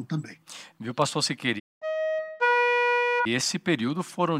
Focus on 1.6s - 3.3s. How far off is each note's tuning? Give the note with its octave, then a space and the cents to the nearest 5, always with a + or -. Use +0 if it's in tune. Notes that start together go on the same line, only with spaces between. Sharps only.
D#5 +20
B4 -30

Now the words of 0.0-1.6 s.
também. Viu, pastor Siqueira,